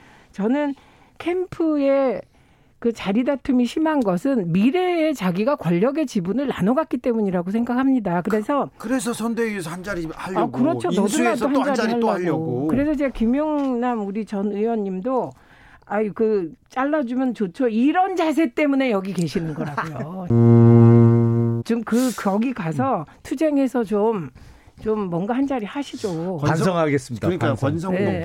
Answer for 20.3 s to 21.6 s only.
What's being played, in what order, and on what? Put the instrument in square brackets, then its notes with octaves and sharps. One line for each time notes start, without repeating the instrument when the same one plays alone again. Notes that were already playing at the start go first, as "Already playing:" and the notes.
Already playing: [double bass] A#2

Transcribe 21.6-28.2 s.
좀 그 거기 가서 투쟁해서 좀. 좀 뭔가 한 자리 하시죠. 반성하겠습니다. 그러니까 반성. 권성동 네.